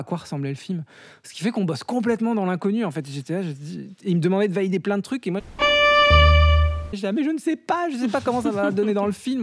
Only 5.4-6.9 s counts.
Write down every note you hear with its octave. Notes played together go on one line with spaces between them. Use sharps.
D5
D#2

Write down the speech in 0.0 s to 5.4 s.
quoi ressemblait le film. Ce qui fait qu'on bosse complètement dans l'inconnu. En fait, j'étais là, et il me demandait de valider plein de trucs et moi